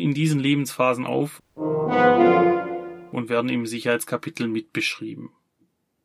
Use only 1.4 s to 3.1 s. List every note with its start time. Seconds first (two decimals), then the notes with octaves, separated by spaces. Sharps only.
1.57 F2 C3 D#3
1.86 G#2 F3 B3
2.15 F#2 D3 F3 F4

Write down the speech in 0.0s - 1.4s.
in diesen Lebensphasen auf